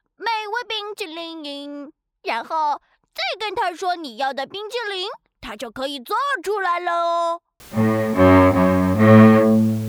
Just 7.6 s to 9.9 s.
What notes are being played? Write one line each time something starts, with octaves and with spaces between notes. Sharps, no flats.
A2
F#2
F#2
A2